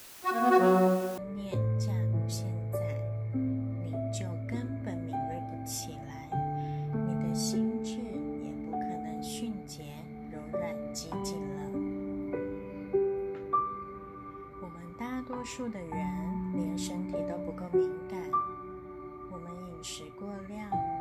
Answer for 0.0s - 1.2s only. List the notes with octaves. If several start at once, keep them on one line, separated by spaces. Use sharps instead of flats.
F#4
A#3
B3
F#4
F#3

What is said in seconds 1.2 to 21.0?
念驾驭现在，你就根本敏锐不起来，你的心智也不可能迅捷、柔软、机警了。我们大多数的人连身体都不够敏感，我们饮食过量，